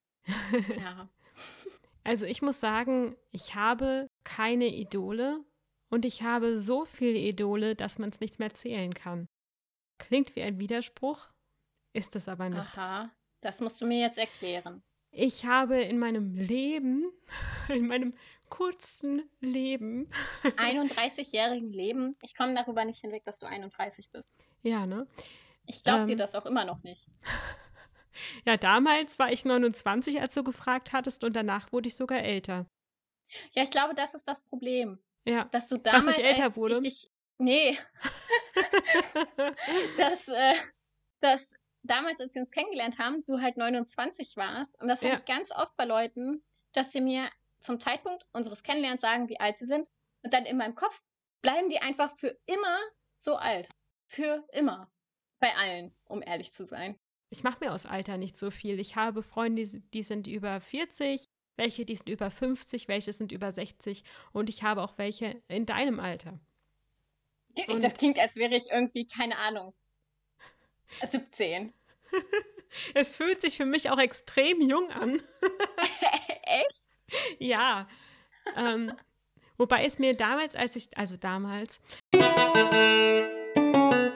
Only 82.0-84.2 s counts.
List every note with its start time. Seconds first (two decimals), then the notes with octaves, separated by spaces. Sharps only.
82.14 F#4
82.20 B3 E4
82.37 B3
82.55 A3
82.72 A3
83.57 D4
83.74 C#4
83.91 B3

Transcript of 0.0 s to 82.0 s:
Ja. Also ich muss sagen, ich habe keine Idole und ich habe so viele Idole, dass man es nicht mehr zählen kann. Klingt wie ein Widerspruch, ist es aber nicht. Aha. Das musst du mir jetzt erklären. Ich habe in meinem Leben, in meinem kurzen Leben, 31-jährigen Leben. Ich komme darüber nicht hinweg, dass du 31 bist. ja, ne? Ich glaube dir Ähm. das auch immer noch nicht. Ja, damals war ich 29, als du gefragt hattest und danach wurde ich sogar älter. Ja, ich glaube, das ist das Problem. Ja. Dass du Dass damals. ich älter als wurde? Ich dich, nee, dass, äh, dass damals, als wir uns kennengelernt haben, du halt 29 warst. Und das habe Ja. ich ganz oft bei Leuten, dass sie mir zum Zeitpunkt unseres Kennenlernens sagen, wie alt sie sind. Und dann in meinem Kopf bleiben die einfach für immer so alt. Für immer. Bei allen, um ehrlich zu sein. Ich mache mir aus Alter nicht so viel. Ich habe Freunde, die, die sind über 40, welche, die sind über 50, welche sind über 60 und ich habe auch welche in deinem Alter. Und- das klingt, als wäre ich irgendwie, keine Ahnung, 17. Es fühlt sich für mich auch extrem jung an. Echt? Ja, ähm, wobei es mir damals, als ich, also damals,